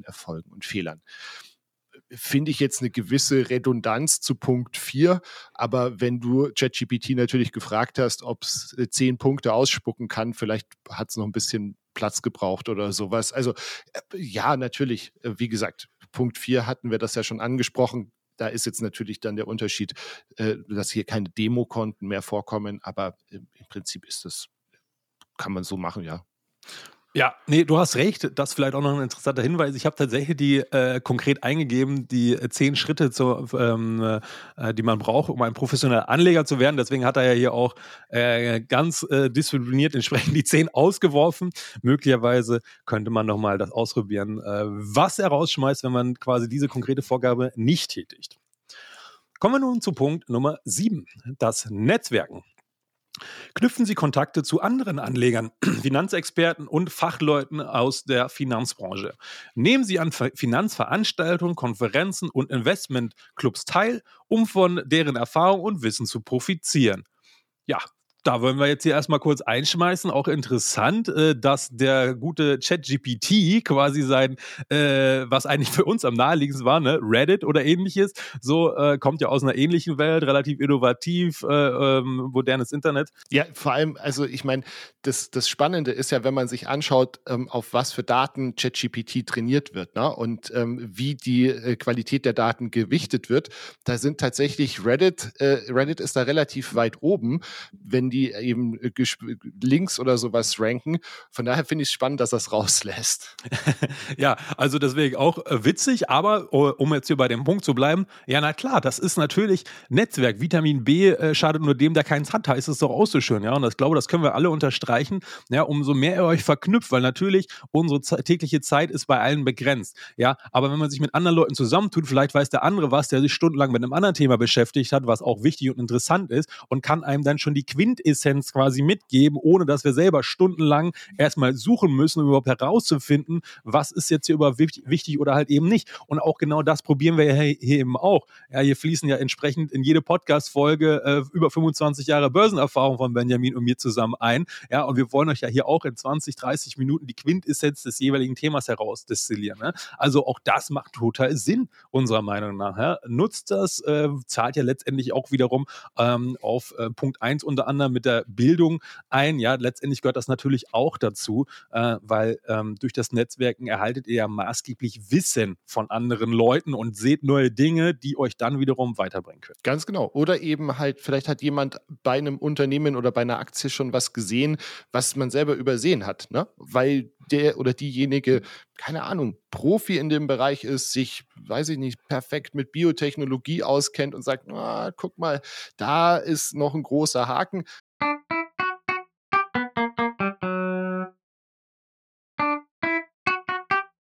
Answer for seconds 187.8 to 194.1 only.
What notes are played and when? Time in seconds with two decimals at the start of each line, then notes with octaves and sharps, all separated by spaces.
188.02 D4
188.31 E4
188.60 F#4
188.89 F#4
189.33 G4
189.55 B3
189.77 A#3
189.99 A#3
190.20 G3
190.43 F#3
192.40 D4
192.83 E4
193.27 F#4
193.49 F#4
193.71 G4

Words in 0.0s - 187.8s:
Erfolgen und Fehlern finde ich jetzt eine gewisse Redundanz zu Punkt 4. Aber wenn du ChatGPT natürlich gefragt hast, ob es äh, zehn Punkte ausspucken kann, vielleicht hat es noch ein bisschen Platz gebraucht oder sowas. Also äh, ja, natürlich, äh, wie gesagt, Punkt 4 hatten wir das ja schon angesprochen. Da ist jetzt natürlich dann der Unterschied, dass hier keine Demokonten mehr vorkommen, aber im Prinzip ist das, kann man so machen, ja. Ja, nee, du hast recht. Das ist vielleicht auch noch ein interessanter Hinweis. Ich habe tatsächlich die äh, konkret eingegeben, die äh, zehn Schritte, zu, ähm, äh, die man braucht, um ein professioneller Anleger zu werden. Deswegen hat er ja hier auch äh, ganz äh, diszipliniert entsprechend die zehn ausgeworfen. Möglicherweise könnte man nochmal das ausprobieren, äh, was er rausschmeißt, wenn man quasi diese konkrete Vorgabe nicht tätigt. Kommen wir nun zu Punkt Nummer sieben, das Netzwerken. Knüpfen Sie Kontakte zu anderen Anlegern, Finanzexperten und Fachleuten aus der Finanzbranche. Nehmen Sie an Finanzveranstaltungen, Konferenzen und Investmentclubs teil, um von deren Erfahrung und Wissen zu profitieren. Ja, da wollen wir jetzt hier erstmal kurz einschmeißen. Auch interessant, äh, dass der gute ChatGPT quasi sein, äh, was eigentlich für uns am naheliegendsten war, ne, Reddit oder ähnliches, so äh, kommt ja aus einer ähnlichen Welt, relativ innovativ, äh, ähm, modernes Internet. Ja, vor allem, also ich meine, das, das Spannende ist ja, wenn man sich anschaut, ähm, auf was für Daten ChatGPT trainiert wird ne? und ähm, wie die äh, Qualität der Daten gewichtet wird, da sind tatsächlich Reddit, äh, Reddit ist da relativ weit oben, wenn die eben äh, Links oder sowas ranken. Von daher finde ich es spannend, dass das rauslässt. ja, also deswegen auch äh, witzig, aber uh, um jetzt hier bei dem Punkt zu bleiben, ja, na klar, das ist natürlich Netzwerk. Vitamin B äh, schadet nur dem, der keins hat, heißt es doch auch so schön, ja. Und ich glaube, das können wir alle unterstreichen. Ja, umso mehr ihr euch verknüpft, weil natürlich unsere tägliche Zeit ist bei allen begrenzt. Ja, aber wenn man sich mit anderen Leuten zusammentut, vielleicht weiß der andere was, der sich stundenlang mit einem anderen Thema beschäftigt hat, was auch wichtig und interessant ist und kann einem dann schon die Quint Quintessenz quasi mitgeben, ohne dass wir selber stundenlang erstmal suchen müssen, um überhaupt herauszufinden, was ist jetzt hier überhaupt wichtig oder halt eben nicht. Und auch genau das probieren wir hier, hier eben auch. Ja, hier fließen ja entsprechend in jede Podcast-Folge äh, über 25 Jahre Börsenerfahrung von Benjamin und mir zusammen ein. Ja, und wir wollen euch ja hier auch in 20, 30 Minuten die Quintessenz des jeweiligen Themas herausdestillieren. Ne? Also auch das macht total Sinn, unserer Meinung nach. Ja? Nutzt das, äh, zahlt ja letztendlich auch wiederum ähm, auf äh, Punkt 1 unter anderem mit der Bildung ein. Ja, letztendlich gehört das natürlich auch dazu, äh, weil ähm, durch das Netzwerken erhaltet ihr ja maßgeblich Wissen von anderen Leuten und seht neue Dinge, die euch dann wiederum weiterbringen können. Ganz genau. Oder eben halt, vielleicht hat jemand bei einem Unternehmen oder bei einer Aktie schon was gesehen, was man selber übersehen hat, ne? Weil der oder diejenige, keine Ahnung, Profi in dem Bereich ist, sich, weiß ich nicht, perfekt mit Biotechnologie auskennt und sagt, ah, guck mal, da ist noch ein großer Haken.